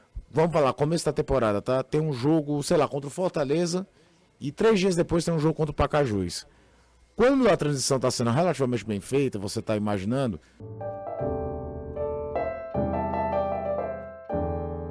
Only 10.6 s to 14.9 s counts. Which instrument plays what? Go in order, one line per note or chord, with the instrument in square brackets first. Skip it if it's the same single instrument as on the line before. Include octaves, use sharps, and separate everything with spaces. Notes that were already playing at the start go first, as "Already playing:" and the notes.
Already playing: [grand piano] A1 G2 A3
D5 G5
E5
E1 D2 C3 A3 D5 G5
A4 D5
C5 E5
E2 C3 E3 G3 D5 G5
E5 A5
E5 A5
D5 G5
E5
D5
C5 E5
E2 D3 A3 D5 G5